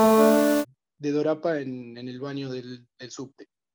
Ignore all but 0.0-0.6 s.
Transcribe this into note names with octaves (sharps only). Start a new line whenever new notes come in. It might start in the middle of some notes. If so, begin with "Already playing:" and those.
Already playing: A3
D4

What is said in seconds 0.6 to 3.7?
de dorapa en, el baño del, subte,